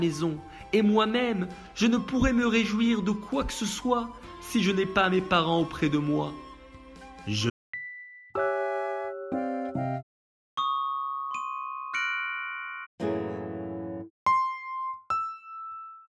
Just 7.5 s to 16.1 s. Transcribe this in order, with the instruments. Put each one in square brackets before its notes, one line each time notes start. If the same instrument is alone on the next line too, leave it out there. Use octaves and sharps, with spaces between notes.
[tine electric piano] B6
[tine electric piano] G4 C#5 F#6 [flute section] E5 G#5 D6 [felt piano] E6
[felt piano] C4 [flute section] D5 F5 G5
[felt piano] C3 [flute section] D#5 F5 G5
[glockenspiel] C#6 D#6
C6 D#7
F6 F#6 A#6 C#7 D7 F#7
[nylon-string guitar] F#2 A2 E3 F#3 A#3 G#4
[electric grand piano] C6
E6